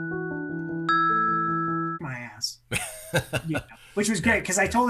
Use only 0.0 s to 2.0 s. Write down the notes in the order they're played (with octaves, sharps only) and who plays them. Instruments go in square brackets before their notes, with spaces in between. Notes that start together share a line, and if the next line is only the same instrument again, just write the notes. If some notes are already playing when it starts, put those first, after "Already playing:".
Already playing: [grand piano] E3 [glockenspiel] F#6
[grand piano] F#4
D4
E3
E3
[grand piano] E3 [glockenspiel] E6 G#6
[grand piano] A3
E3
E3
E3